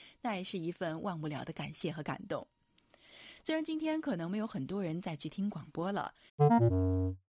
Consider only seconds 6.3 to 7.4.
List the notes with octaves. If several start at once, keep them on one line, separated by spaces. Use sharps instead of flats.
D3
A#3
A#2
F#2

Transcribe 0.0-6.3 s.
那也是一份忘不了的感谢和感动。虽然今天可能没有很多人再去听广播了，